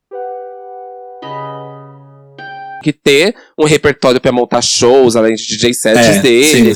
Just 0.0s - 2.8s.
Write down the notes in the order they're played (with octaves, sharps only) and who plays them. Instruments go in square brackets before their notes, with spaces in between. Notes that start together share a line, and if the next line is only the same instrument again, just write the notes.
[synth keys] G4 B4 F#5
[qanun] C#3 D#5 B5
[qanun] G5 [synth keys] G6